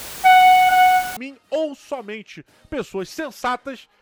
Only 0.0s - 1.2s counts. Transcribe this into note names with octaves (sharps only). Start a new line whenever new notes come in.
F#5
F#5